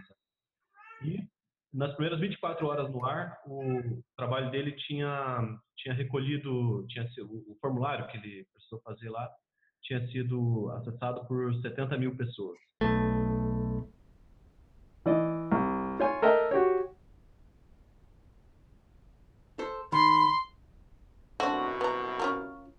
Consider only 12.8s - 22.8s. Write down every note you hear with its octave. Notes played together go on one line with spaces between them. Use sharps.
B1 A3
E3 D5 D#5
C2
F4 C#5 G#5
A4 A#4 D#5 E5 G5
F#4 G4 C#5
A4 C5
D#3 B5 C6
C2 F#2 B2 A3 C4 D4 F#4
B3 A#5
C#4 F4 A#4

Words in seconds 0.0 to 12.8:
Sabe? E nas primeiras 24 horas no ar, o trabalho dele tinha, tinha recolhido, tinha o formulário que ele precisou fazer lá, tinha sido acessado por 70 mil pessoas.